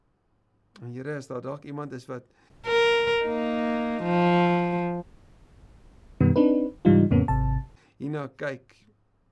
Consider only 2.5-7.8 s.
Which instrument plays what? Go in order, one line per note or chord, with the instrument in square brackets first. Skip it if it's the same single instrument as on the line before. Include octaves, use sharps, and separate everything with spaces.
[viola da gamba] A#4
A#3 D#4
F3
[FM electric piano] F#2 B2 D#3 G3 B3
C4 D4 D#4 B4
G#2 C#3 E3 G3 D#4 F4
F2 A2 C#3 A#3 B3 C#4
G#1 C3 A5